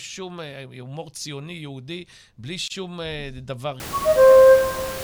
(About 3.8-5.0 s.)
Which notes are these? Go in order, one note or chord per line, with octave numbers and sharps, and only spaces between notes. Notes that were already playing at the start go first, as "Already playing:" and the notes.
C#6
D#5
C5